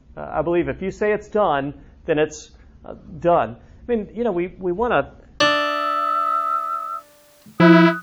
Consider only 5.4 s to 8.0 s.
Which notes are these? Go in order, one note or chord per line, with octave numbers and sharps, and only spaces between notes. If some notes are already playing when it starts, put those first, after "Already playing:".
D4 E5 D#6 E6
F3 E4 D#6 F#6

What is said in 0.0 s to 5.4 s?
Uh, I believe if you say it's done, then it's uh, done. I mean, you know, we, we want to